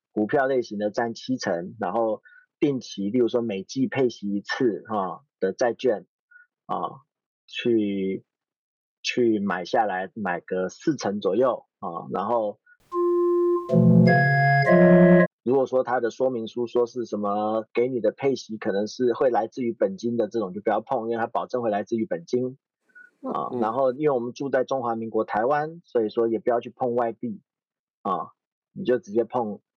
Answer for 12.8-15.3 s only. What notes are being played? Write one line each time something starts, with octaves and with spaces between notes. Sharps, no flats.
F4
B2 E3 F3 A3
C#3 F5 G#6
F3 F#3 F4 C#5 D#5 E5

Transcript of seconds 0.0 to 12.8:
股票类型的占七成，然后定期，例如说每季配息一次哈的债券啊，去去买下来，买个四成左右啊，然后。